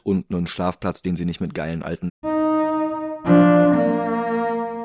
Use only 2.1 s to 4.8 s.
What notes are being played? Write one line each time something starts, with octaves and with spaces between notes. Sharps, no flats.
D#4
F3 D4
A#3